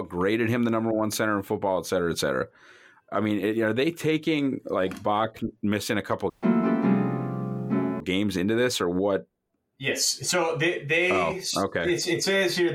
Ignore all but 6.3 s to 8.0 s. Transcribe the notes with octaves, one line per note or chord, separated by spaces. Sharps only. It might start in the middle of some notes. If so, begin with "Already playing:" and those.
E3 F#3 A3 A#3 E4 F4
C#4 F4 G4 A4 B4
C3 F3 G3 D4 G#4
F#2 A3 C#4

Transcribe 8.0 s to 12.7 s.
games into this, or what? Yes. So they, they oh, okay. it says here